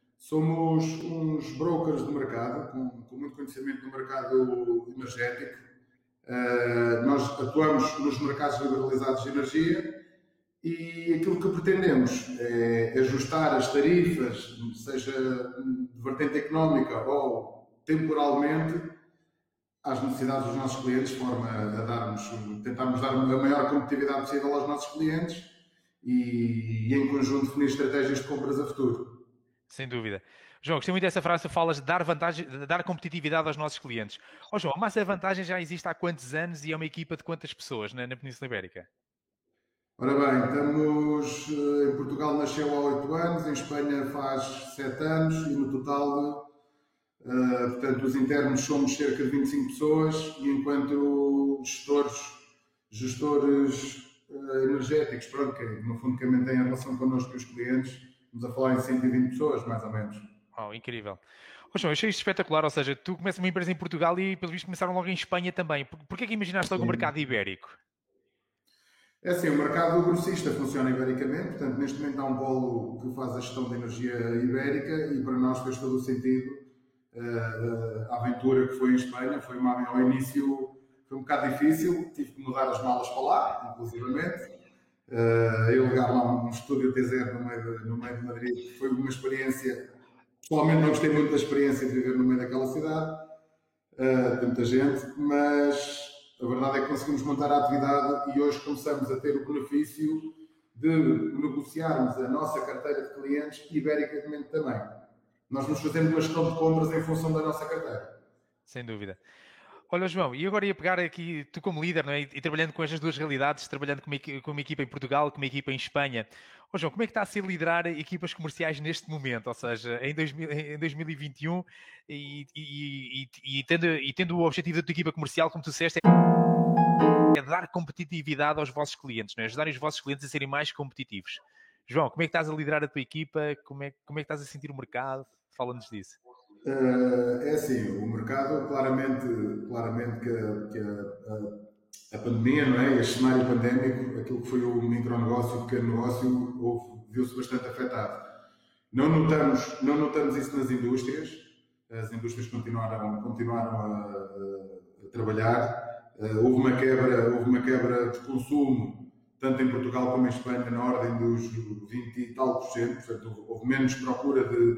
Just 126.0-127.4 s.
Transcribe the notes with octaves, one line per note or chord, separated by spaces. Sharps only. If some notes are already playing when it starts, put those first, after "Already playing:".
E3 F3 G#3 A#3 B3
G#5
B3 C4 D#4 G#4 A4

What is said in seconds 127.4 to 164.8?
é dar competitividade aos vossos clientes, não é? ajudar os vossos clientes a serem mais competitivos. João, como é que estás a liderar a tua equipa? Como é, como é que estás a sentir o mercado? Fala-nos disso. Uh, é assim, o mercado, claramente, claramente que, a, que a, a, pandemia, não é? este cenário pandémico, aquilo que foi o micronegócio, o pequeno negócio, viu-se bastante afetado. Não notamos, não notamos isso nas indústrias, as indústrias continuaram, continuaram a, a trabalhar, uh, houve, uma quebra, houve uma quebra de consumo, tanto em Portugal como em Espanha, na ordem dos 20 e tal por cento, portanto, houve menos procura de,